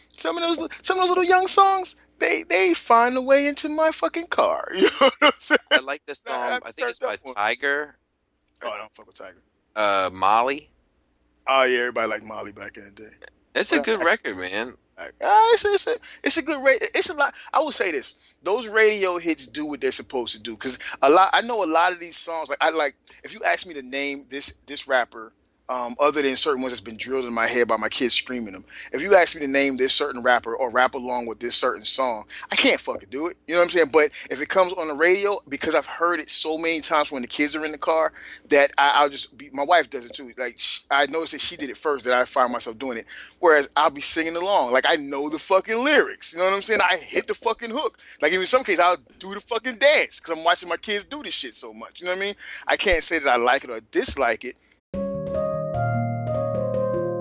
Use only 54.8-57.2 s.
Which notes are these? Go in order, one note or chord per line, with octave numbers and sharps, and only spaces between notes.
G3 C#5
D#3
C#5
G3 D#5
D#3
A#2 F5
A#3
A#2
D#5
A#3 C#5
G3 C5
G3 C5
D#3 F4